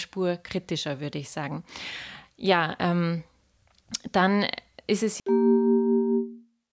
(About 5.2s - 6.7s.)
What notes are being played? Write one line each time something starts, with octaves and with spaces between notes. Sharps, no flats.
A#3 G4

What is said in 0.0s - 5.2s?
Spur kritischer, würde ich sagen. Ja, ähm, dann ist es